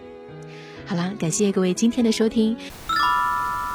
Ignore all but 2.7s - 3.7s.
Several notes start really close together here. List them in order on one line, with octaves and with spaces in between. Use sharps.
E6 F6 A6 D6 B5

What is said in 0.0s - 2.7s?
好啦，感谢各位今天的收听。